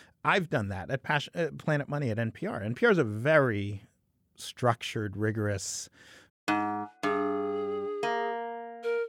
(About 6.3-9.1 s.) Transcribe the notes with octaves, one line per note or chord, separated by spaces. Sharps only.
G#2
G2 G#4
A#3
A#4